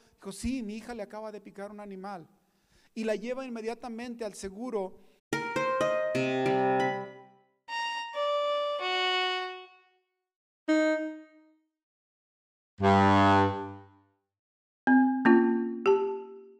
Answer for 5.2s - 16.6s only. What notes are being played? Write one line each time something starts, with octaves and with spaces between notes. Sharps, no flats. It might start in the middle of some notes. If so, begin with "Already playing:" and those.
A#4
C5
D#5
C3
G3
B5
A#5
D5
F#4
D#4
G2
C4
A#3 C#4 F4
G4 A5